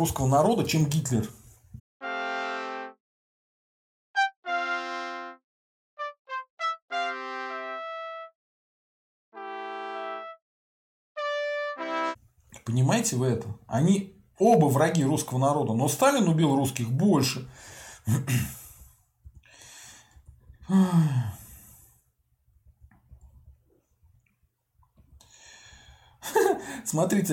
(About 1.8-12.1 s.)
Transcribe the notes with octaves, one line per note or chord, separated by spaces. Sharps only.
A3 C4 G4 F5
G5
C4 F4 F5
D5
C5
E5
C4 G4 F5
E5
A3 E4 G4
E5
D5
G3 C4 E4